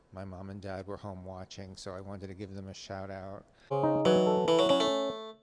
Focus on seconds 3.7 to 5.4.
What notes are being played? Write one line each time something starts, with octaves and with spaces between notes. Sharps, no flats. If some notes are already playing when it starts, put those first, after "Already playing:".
Already playing: C#3 G#4 C5
D#4
E3 F#3
A4
E3 E4
F#3
F#3 C#4
A3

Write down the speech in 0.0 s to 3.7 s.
my mom and dad were home watching, so I wanted to give them a shout out